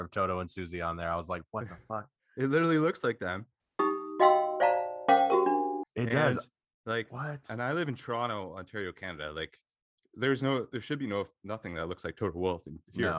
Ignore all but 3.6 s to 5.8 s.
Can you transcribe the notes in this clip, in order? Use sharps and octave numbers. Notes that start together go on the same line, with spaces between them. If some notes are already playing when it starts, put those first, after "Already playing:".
D#4 G4 D#6
F#4 D#5 F5 G5 C6 E6
C5 D5 F5 A5 A#5
C#4 A#4 C5 F5 G5 D6
F#4 G4 A#4
D4